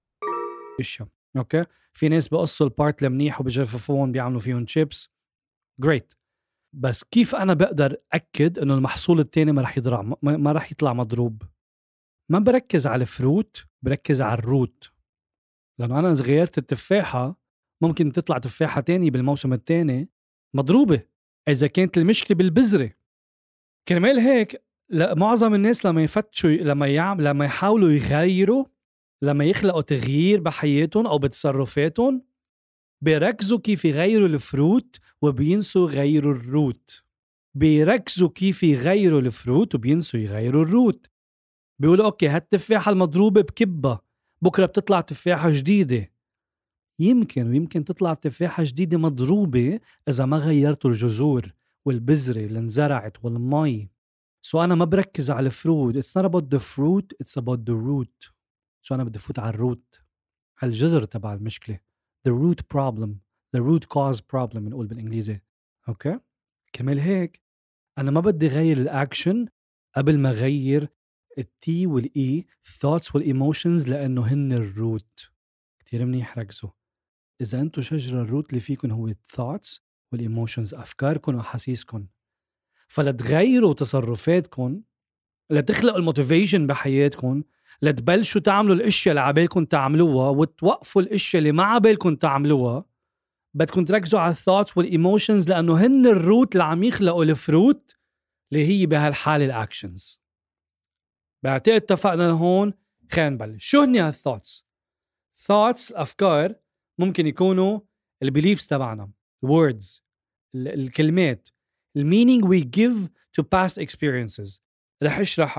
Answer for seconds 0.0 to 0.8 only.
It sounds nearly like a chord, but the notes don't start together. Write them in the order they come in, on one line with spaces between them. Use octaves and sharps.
G#4 F4 A#4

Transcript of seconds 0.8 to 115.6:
أشياء okay؟ في ناس بقصوا ال part المنيح وبجففوهم بيعملوا فيهم chips great بس كيف أنا بقدر أكد إنه المحصول التاني ما راح يضرع ما, ما راح يطلع مضروب؟ ما بركز على ال fruit بركز على ال root لأنه أنا إذا غيرت التفاحة ممكن تطلع تفاحة تانية بالموسم الثاني مضروبة إذا كانت المشكلة بالبذرة. كرمال هيك معظم الناس لما يفتشوا لما يعمل لما يحاولوا يغيروا لما يخلقوا تغيير بحياتهم أو بتصرفاتهم بيركزوا كيف يغيروا ال fruit وبينسوا يغيروا ال root. بيركزوا كيف يغيروا ال fruit وبينسوا يغيروا ال root. بيقولوا okay هالتفاحة المضروبة بكبها بكرة بتطلع تفاحة جديدة. يمكن ويمكن تطلع تفاحة جديدة مضروبة إذا ما غيرتوا الجذور والبذرة اللي انزرعت والمي. so أنا ما بركز على ال fruit it's not about the fruit it's about the root so أنا بدي فوت على ال root على الجذر تبع المشكلة. The root problem. The root cause problem بنقول بالإنجليزي. okay كمل هيك أنا ما بدي غير الاكشن قبل ما غير ال T وال E thoughts وال emotions لأنه هن ال root كثير منيح ركزوا. إذا أنتم شجرة ال root اللي فيكم هو ال thoughts وال emotions افكاركم واحاسيسكم فلتغيروا تصرفاتكم لتخلقوا ال motivation بحياتكم لتبلشوا تعملوا الأشياء اللي عبالكم تعملوها وتوقفوا الأشياء اللي ما عبالكم تعملوها. بدكم تركزوا على ال thoughts وال emotions لأنه هن ال root اللي عم يخلقوا ال fruit اللي هي بهالحالة ال actions بعتقد اتفقنا هون خلينا نبلش. شو هن هال thoughts thoughts الأفكار ممكن يكونوا ال beliefs تبعنا ال words الكلمات ال meaning we give to past experiences رح أشرح